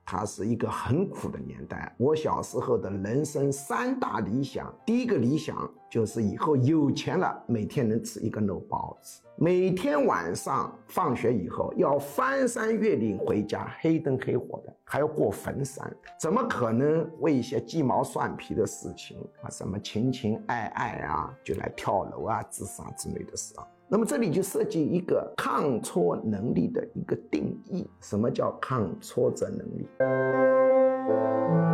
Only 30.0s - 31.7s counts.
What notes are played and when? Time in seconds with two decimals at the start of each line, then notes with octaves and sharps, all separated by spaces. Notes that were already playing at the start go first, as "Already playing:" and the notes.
Already playing: C3 C5
30.32 C4
30.70 C4
31.08 A2
31.48 E3